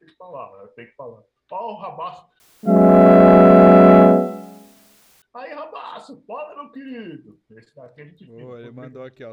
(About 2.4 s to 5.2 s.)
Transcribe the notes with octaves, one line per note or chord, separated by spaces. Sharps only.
F#3 G#3 B3 C#4 E5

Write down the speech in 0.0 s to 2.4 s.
tem que falar, tem que falar. Ó, o Rabaço.